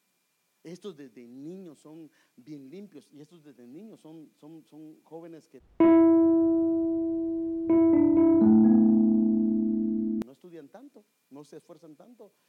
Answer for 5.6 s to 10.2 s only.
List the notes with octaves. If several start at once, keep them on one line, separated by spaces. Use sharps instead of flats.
E4
E4
D4
E4
A3
B3